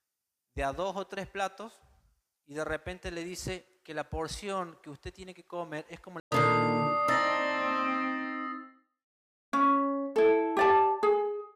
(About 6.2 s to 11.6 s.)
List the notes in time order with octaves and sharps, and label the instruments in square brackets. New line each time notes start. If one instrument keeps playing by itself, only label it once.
[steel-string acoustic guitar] A#2 D3 D#3 [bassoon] D4 [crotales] D#6 C7
[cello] C4 [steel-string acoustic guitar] D#4 [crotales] E6 A6 A#6
[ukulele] C#4
E4 A4
G4 D5 A5
G#4